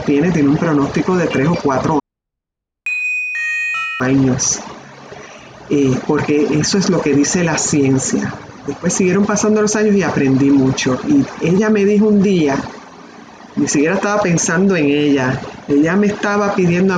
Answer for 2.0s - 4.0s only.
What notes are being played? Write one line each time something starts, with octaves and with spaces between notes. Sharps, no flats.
D#7
A#6
E6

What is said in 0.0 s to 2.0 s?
tiene, tiene un pronóstico de tres o cuatro